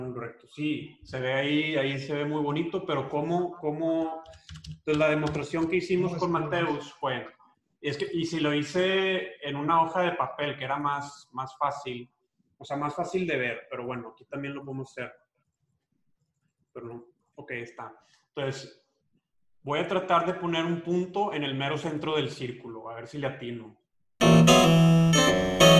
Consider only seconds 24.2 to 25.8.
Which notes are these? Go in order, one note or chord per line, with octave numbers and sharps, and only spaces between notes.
A1 A#2 A3
F#3 G#3 B3 B4 E5 F5
E3
C4 D4 A4
F#2
E3 F#3 A3 C#4 A4 D#5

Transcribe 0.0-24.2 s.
ángulo recto. Sí, se ve ahí, ahí se ve muy bonito, pero cómo, cómo, entonces la demostración que hicimos ¿Cómo con? Mateus fue, y es que, y si lo hice en una hoja de papel, que era más, más fácil, o sea, más fácil de ver, pero bueno, aquí también lo podemos hacer. Pero ok, está. Entonces, voy a tratar de poner un punto en el mero centro del círculo, a ver si le atino